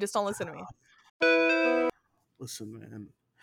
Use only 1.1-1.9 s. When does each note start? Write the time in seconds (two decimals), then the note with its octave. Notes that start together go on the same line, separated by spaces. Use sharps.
1.22 E4 B4
1.49 C5
1.64 B3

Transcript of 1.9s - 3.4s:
Listen, man.